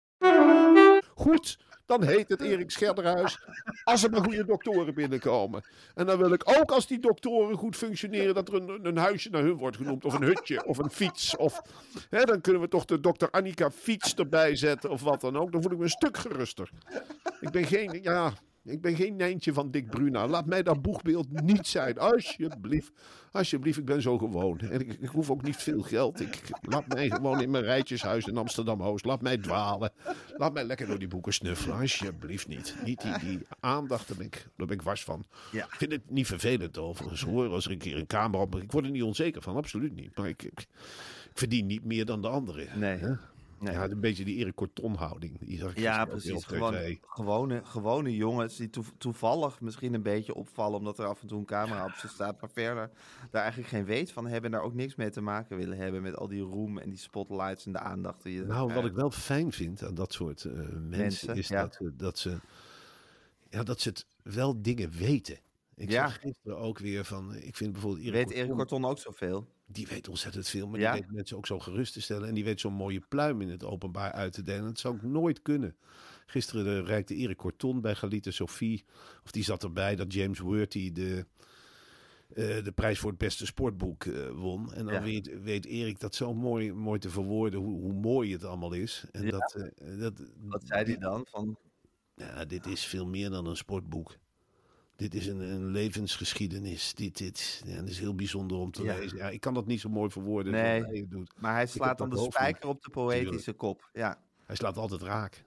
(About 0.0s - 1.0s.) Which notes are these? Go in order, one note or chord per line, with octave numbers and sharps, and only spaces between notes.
F#4
E4
D4
E4
G4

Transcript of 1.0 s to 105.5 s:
Goed, dan heet het Erik Scherderhuis. Als er maar goede doktoren binnenkomen. En dan wil ik ook als die doktoren goed functioneren, dat er een, een huisje naar hun wordt genoemd. Of een hutje, of een fiets. Of, hè, dan kunnen we toch de dokter Annika Fiets erbij zetten, of wat dan ook. Dan voel ik me een stuk geruster. Ik ben geen, ja, ik ben geen Nijntje van Dick Bruna. Laat mij dat boegbeeld niet zijn. Alsjeblieft. Alsjeblieft, ik ben zo gewoon. En ik, ik hoef ook niet veel geld. Ik, laat mij gewoon in mijn rijtjeshuis in Amsterdam-Oost. Laat mij dwalen. Laat mij lekker door die boeken snuffelen. Alsjeblieft niet. Niet die, die aandacht, daar ben, ik, daar ben ik wars van. Ja. Ik vind het niet vervelend overigens hoor. Als er een keer een camera op... Ik word er niet onzeker van, absoluut niet. Maar ik, ik, ik verdien niet meer dan de anderen. Nee. Hè? Nee. Ja, een beetje die Erik Corton houding. Die zag ik Ja, precies. Gewoon, gewone, gewone jongens die toe- toevallig misschien een beetje opvallen... omdat er af en toe een camera op ze staat... maar verder daar eigenlijk geen weet van hebben... en daar ook niks mee te maken willen hebben... met al die roem en die spotlights en de aandacht die je Nou, wat ik wel fijn vind aan dat soort eh, mensen, Mensen, is ja. dat, ze- dat, ze, ja, dat ze het wel dingen weten. Ik Ja. zag gisteren ook weer van, ik vind bijvoorbeeld Erik Weet Corton, Erik Korton ook zoveel? Die weet ontzettend veel, maar Ja. die weet mensen ook zo gerust te stellen en die weet zo'n mooie pluim in het openbaar uit te delen. Dat zou ik nooit kunnen. Gisteren reikte Erik Corton bij Galita Sophie, of die zat erbij, dat James Worthy de eh, de prijs voor het beste sportboek eh, won. En dan Ja. weet, weet Erik dat zo mooi, mooi te verwoorden hoe, hoe mooi het allemaal is. En Ja. dat, eh, dat, Wat zei hij dan? Van, ja, dit is veel meer dan een sportboek. Dit is een, een levensgeschiedenis. Dit, dit, ja, dat is heel bijzonder om te Ja. lezen. Ja, ik kan dat niet zo mooi verwoorden Nee. hij het doet. maar hij slaat dan de spijker op de poëtische kop. Ja. Hij slaat altijd raak.